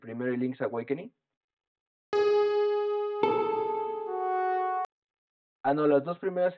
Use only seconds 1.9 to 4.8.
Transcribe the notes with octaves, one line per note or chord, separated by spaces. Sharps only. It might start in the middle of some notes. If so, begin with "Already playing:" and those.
G#4
A4
F#4